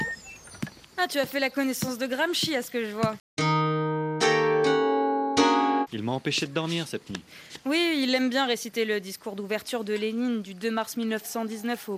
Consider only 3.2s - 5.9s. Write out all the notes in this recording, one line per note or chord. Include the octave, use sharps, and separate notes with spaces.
D#3 D#4
A#3 G4 A4 C#5 G5 A#5
C#4 F#5
A#3 C#4 D4 F#4 G#4 A#4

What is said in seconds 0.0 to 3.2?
Ah, tu as fait la connaissance de Gramsci, à ce que je vois.